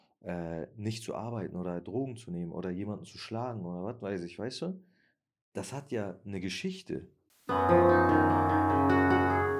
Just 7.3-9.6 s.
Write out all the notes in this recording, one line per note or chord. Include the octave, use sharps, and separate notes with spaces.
F#2 B3
F3
D#4
D#3
A#3
D#3
C#3
F#4
F#4
G#4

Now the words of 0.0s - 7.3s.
äh, nicht zu arbeiten oder Drogen zu nehmen oder jemanden zu schlagen oder was weiß ich, weißt du? Das hat ja eine Geschichte.